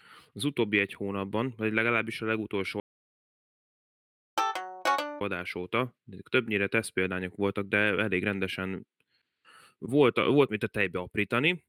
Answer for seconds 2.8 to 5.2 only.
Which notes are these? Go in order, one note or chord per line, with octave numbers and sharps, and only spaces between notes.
G4 A4
F#3
C#4 F#4
D4